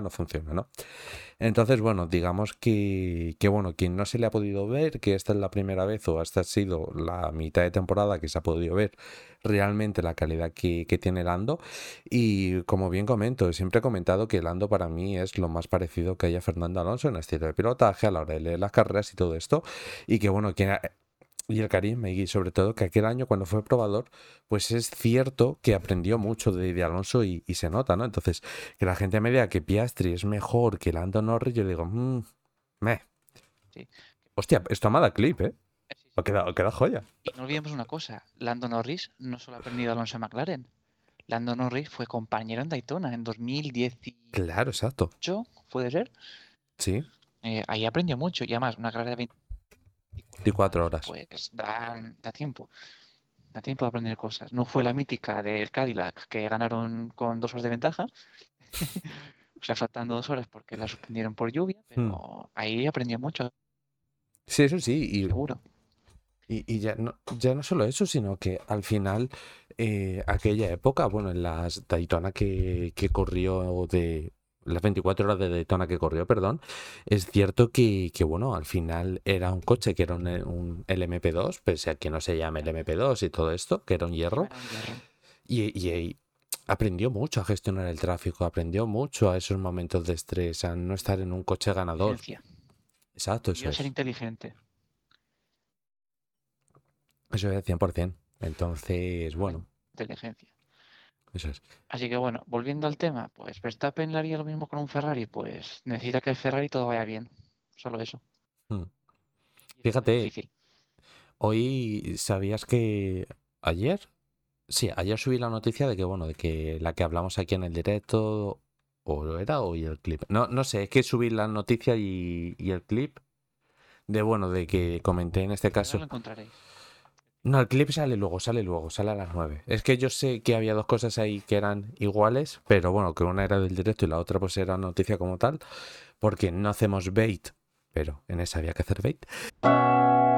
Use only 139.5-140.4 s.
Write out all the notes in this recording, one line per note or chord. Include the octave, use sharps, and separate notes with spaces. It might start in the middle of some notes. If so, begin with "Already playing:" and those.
B2 C#4 E5 F#5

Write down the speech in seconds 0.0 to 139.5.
no funciona, ¿no? Entonces, bueno, digamos que, que, bueno, quien no se le ha podido ver, que esta es la primera vez o esta ha sido la mitad de temporada que se ha podido ver realmente la calidad que, que tiene Lando y como bien comento, siempre he comentado que Lando para mí es lo más parecido que haya Fernando Alonso en estilo de pilotaje a la hora de leer las carreras y todo esto y que bueno, quien y el Karim y sobre todo que aquel año cuando fue probador, pues es cierto que aprendió mucho de, Alonso y, se nota, ¿no? Entonces, que la gente me diga que Piastri es mejor que Lando Norris, yo digo, mmm, me. Hostia, esto amada clip, ¿eh? Ha quedado, queda joya. Y no olvidemos una cosa, Lando Norris no solo ha aprendido a Alonso en McLaren, Lando Norris fue compañero en Daytona en 2010. Claro, exacto. ¿Puede ser? Sí. Eh, ahí aprendió mucho y además una carrera de 20 24 horas. Pues da, da tiempo. Da tiempo de aprender cosas. No fue la mítica del Cadillac que ganaron con dos horas de ventaja. o sea, faltando dos horas porque la suspendieron por lluvia, pero hmm. ahí aprendió mucho. Sí, eso sí. Y, Seguro. Y, ya, no, ya no solo eso, sino que al final, eh, aquella época, bueno, en las Daytona que, que corrió de las 24 horas de Daytona que corrió, perdón, es cierto que, bueno, al final era un coche que era un, LMP2, pese a que no se llame LMP2 y todo esto, que era un hierro. Y, aprendió mucho a gestionar el tráfico, aprendió mucho a esos momentos de estrés, a no estar en un coche ganador. Exacto, eso es. ser inteligente. Eso es 100%. Entonces, bueno. Inteligencia. Eso es. Así que bueno, volviendo al tema, pues Verstappen le haría lo mismo con un Ferrari, pues necesita que el Ferrari todo vaya bien. Solo eso. Hmm. Fíjate, hoy sabías que ayer, sí, ayer subí la noticia de que, bueno, de que la que hablamos aquí en el directo, o lo era hoy el clip. No, no sé, es que subí la noticia y, y el clip de, bueno, de que comenté en este caso. lo encontraréis. No, el clip sale luego, sale luego, sale a las 9. Es que yo sé que había dos cosas ahí que eran iguales, pero bueno, que una era del directo y la otra pues era noticia como tal, porque no hacemos bait, pero en esa había que hacer bait.